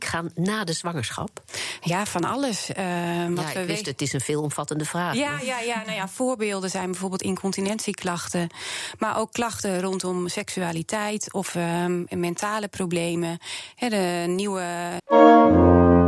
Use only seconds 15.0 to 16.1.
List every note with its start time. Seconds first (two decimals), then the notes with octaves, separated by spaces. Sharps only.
15.10 A#3 D#4 A#4 C#5
15.47 F2